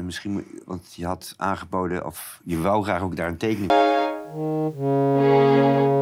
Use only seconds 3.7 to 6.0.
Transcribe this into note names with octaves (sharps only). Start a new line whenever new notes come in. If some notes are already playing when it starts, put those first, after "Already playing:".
Already playing: D#4 G#4 C#5 F5 G#5
D#3
C#3
A#3 C#4 G#4